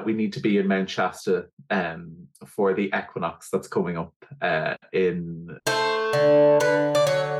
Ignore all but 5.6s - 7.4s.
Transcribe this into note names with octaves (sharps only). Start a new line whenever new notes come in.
A3 C5
D3
D3 B4
D5
F#3 C#5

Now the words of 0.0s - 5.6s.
we need to be in Mount Shasta um, for the equinox that's coming up uh, in